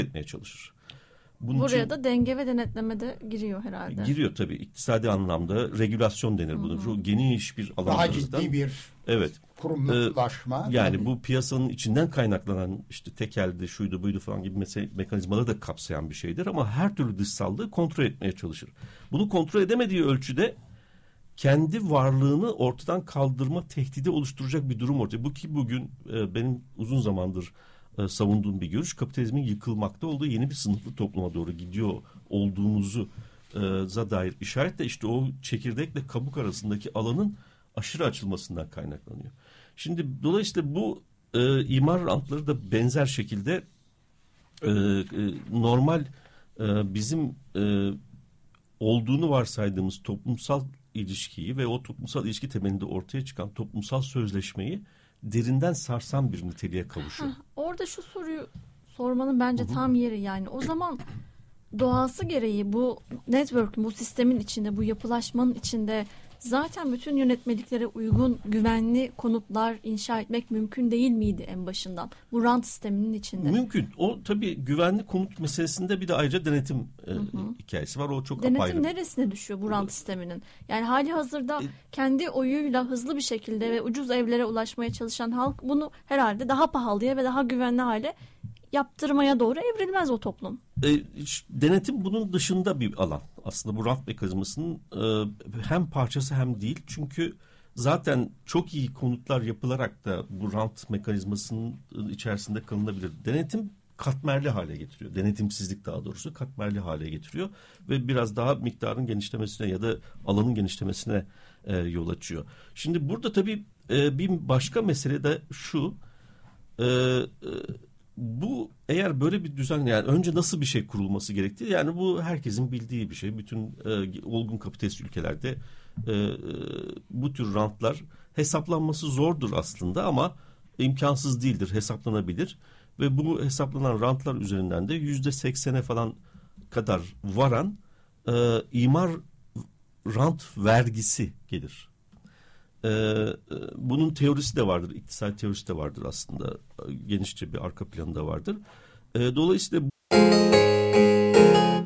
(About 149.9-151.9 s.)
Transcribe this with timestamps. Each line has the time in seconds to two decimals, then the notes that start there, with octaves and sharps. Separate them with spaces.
150.11 F2 F3 G#3 F5
150.32 D#5
150.52 G#2 G#3 C#5
150.93 G#2 G#3
151.34 F2 C#3 G#3 A#4
151.55 G#4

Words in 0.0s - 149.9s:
etmeye çalışır. Bunun Buraya için- da denge ve denetleme de giriyor herhalde. Giriyor tabii iktisadi anlamda regülasyon denir bunun. Çok geniş bir alan. Daha ciddi bir Evet. kurumlaşma. Yani bu piyasanın içinden kaynaklanan işte tekeldi, şuydu, buydu falan gibi mese- mekanizmaları da kapsayan bir şeydir ama her türlü dışsallığı kontrol etmeye çalışır. Bunu kontrol edemediği ölçüde kendi varlığını ortadan kaldırma tehdidi oluşturacak bir durum ortaya. Bu ki bugün e, benim uzun zamandır e, savunduğum bir görüş kapitalizmin yıkılmakta olduğu yeni bir sınıflı topluma doğru gidiyor olduğumuzu e, za dair işaret de işte o çekirdekle kabuk arasındaki alanın aşırı açılmasından kaynaklanıyor. Şimdi dolayısıyla bu e, imar rantları da benzer şekilde e, e, normal e, bizim e, olduğunu varsaydığımız toplumsal ilişkiyi ve o toplumsal ilişki temelinde ortaya çıkan toplumsal sözleşmeyi derinden sarsan bir niteliğe kavuşuyor. Orada şu soruyu sormanın bence tam yeri yani. O zaman doğası gereği bu network, bu sistemin içinde, bu yapılaşmanın içinde zaten bütün yönetmeliklere uygun güvenli konutlar inşa etmek mümkün değil miydi en başından? Bu rant sisteminin içinde. Mümkün. O tabii güvenli konut meselesinde bir de ayrıca denetim e, hikayesi var. O çok apayrı. Denetim neresine düşüyor bu rant sisteminin? Yani hali hazırda E- kendi oyuyla hızlı bir şekilde ve ucuz evlere ulaşmaya çalışan halk bunu herhalde daha pahalıya ve daha güvenli hale yaptırmaya doğru evrilmez o toplum. E, denetim bunun dışında bir alan. Aslında bu rant mekanizmasının e, hem parçası hem değil. Çünkü zaten çok iyi konutlar yapılarak da bu rant mekanizmasının içerisinde kalınabilir. Denetim katmerli hale getiriyor. Denetimsizlik daha doğrusu katmerli hale getiriyor ve biraz daha miktarın genişlemesine ya da alanın genişlemesine e, yol açıyor. Şimdi burada tabii e, bir başka mesele de şu. E, e, bu eğer böyle bir düzen yani önce nasıl bir şey kurulması gerektiği yani bu herkesin bildiği bir şey. Bütün e, olgun kapitalist ülkelerde e, e, bu tür rantlar hesaplanması zordur aslında ama imkansız değildir hesaplanabilir ve bu hesaplanan rantlar üzerinden de yüzde seksene falan kadar varan e, imar rant vergisi gelir. Ee, e, bunun teorisi de vardır, iktisat teorisi de vardır aslında. Genişçe bir arka planı da vardır. E, dolayısıyla